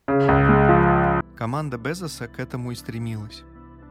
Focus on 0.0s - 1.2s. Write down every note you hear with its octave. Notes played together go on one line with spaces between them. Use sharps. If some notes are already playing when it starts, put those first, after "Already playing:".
C#3
C#2
G#3
F3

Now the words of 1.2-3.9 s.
Команда Безоса к этому и стремилась.